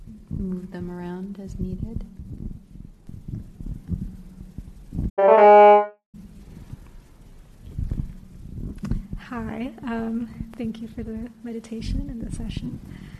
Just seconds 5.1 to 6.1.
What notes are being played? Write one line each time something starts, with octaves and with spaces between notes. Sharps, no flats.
G3
A3
G#3